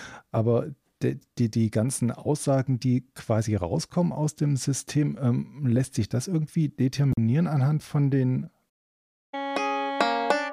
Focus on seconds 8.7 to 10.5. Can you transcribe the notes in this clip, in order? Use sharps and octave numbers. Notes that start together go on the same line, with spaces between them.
C#4
G#4
A#3
D4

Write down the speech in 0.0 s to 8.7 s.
Aber die, die, die ganzen Aussagen, die quasi rauskommen aus dem System, ähm, lässt sich das irgendwie determinieren anhand von den